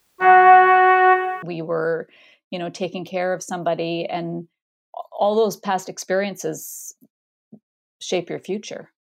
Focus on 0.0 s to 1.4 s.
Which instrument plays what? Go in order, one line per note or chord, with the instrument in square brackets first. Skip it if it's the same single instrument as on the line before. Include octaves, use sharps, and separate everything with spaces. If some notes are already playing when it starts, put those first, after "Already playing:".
[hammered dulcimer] F#3 G#4 F#5 [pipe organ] F#4